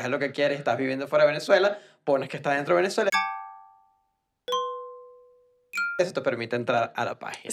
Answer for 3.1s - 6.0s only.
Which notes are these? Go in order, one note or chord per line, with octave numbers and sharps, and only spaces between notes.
G5 A5 D6 G6 G#6 C#7
B4 C6
F6 D7 D#7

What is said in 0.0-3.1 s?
es lo que quieres, estás viviendo fuera de Venezuela, pones que estás dentro de Venezuela